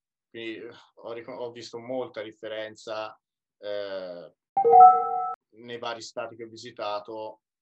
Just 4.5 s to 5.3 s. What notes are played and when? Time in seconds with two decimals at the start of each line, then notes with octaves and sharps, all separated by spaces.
4.57 G5
4.65 A#4
4.72 F#5
4.80 E6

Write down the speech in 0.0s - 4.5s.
quindi eh, ho, ric- ho visto molta differenza eh,